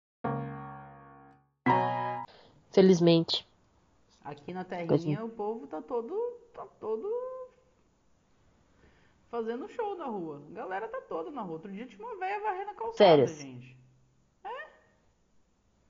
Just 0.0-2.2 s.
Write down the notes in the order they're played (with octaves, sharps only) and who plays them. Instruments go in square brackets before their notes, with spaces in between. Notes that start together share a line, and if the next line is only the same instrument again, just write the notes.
[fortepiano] C#2 A#3
[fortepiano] B2 F#3 [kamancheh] D#5 G#5 [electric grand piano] A#5 B5 B6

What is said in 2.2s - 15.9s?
Felizmente. Aqui na terrinha o povo tá todo tá todo fazendo show na rua. A galera tá toda na rua. Outro dia tinha uma velha varrendo a calçada, Férias. gente. É?